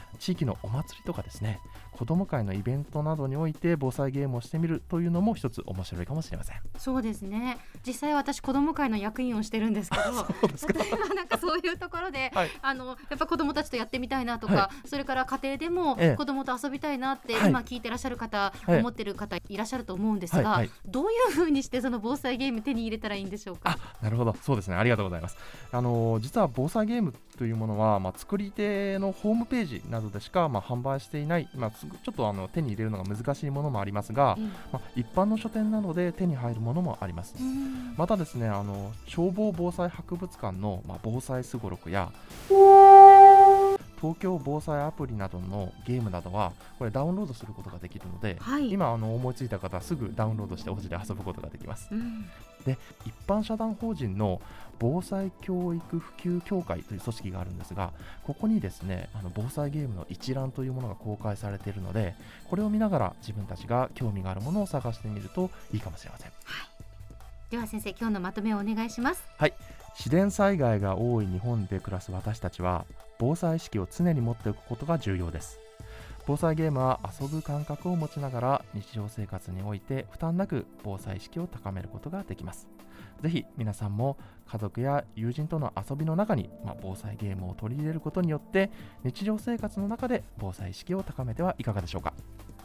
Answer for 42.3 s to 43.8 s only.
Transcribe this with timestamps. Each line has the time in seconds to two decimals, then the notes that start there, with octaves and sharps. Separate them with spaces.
42.52 G4